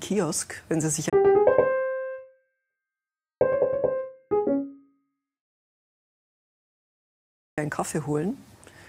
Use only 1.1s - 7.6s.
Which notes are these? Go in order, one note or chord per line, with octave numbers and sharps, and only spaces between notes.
G4
G4
G#4
C5
C5
C5
C#5
C5
C#5
C5
G#4
C#4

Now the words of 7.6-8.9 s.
einen Kaffee holen.